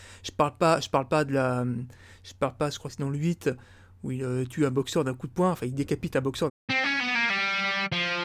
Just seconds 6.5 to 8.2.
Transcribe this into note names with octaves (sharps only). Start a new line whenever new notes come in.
C4
C#4
B3
A#3
G3
F3